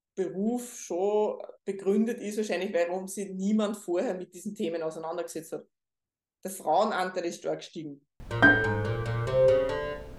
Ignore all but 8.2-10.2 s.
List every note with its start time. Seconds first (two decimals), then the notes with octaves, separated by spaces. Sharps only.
8.31 A#2
8.42 A2 G6
8.64 G#2
8.85 A#2
9.06 A#2
9.27 C3
9.48 C#3
9.69 D3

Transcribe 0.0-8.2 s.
Beruf schon begründet ist, wahrscheinlich, warum sich niemand vorher mit diesen Themen auseinandergesetzt hat. Der Frauenanteil ist stark gestiegen.